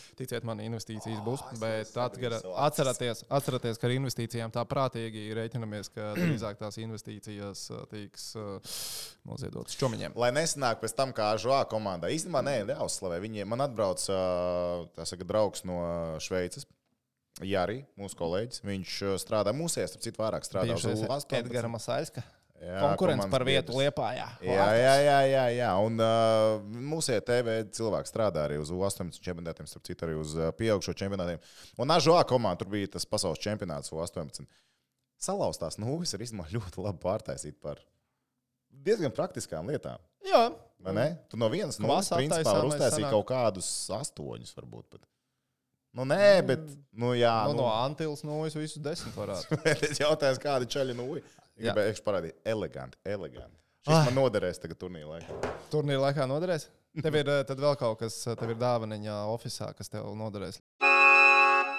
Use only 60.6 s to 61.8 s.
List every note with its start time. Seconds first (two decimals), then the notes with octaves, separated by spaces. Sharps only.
60.82 C#4 F#4 G#4 E6 D#7